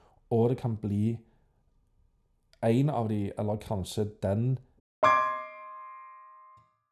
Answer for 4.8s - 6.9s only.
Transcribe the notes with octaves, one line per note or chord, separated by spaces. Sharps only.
D#5 C6 D6 G#6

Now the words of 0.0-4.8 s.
og det kan bli en av de, eller kanskje den